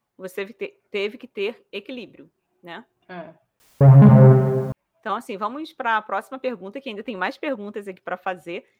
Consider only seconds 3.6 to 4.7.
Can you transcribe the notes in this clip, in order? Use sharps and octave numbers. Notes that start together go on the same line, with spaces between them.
C#3
C3
C#3
G#3
C3